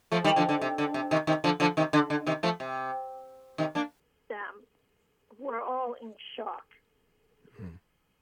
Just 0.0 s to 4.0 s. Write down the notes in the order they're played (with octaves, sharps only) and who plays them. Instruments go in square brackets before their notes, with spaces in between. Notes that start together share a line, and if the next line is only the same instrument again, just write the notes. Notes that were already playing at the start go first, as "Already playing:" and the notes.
[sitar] F3 A3
D#3 G3
D3 F3
D3
C3
D3
C3
C3 D#3
C3 D#3
D3 F3
D3 F3
C3 D#3
D3
D3
C3 D#3
F3 A3
C3
C3 D#3
A#3 D4